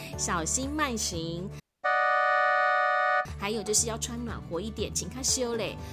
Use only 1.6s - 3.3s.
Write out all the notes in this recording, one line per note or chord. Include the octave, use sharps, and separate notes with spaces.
D5 D#5 F#5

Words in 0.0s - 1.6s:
小心慢行。